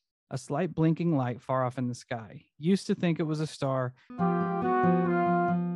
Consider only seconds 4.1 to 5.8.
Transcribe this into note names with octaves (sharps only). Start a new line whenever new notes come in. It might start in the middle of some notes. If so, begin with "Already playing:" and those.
Already playing: B3
F3 F4 G4
G#3
B3 F#4
F3
B3 F4
F3
F3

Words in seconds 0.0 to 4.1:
a slight blinking light far off in the sky. Used to think it was a star,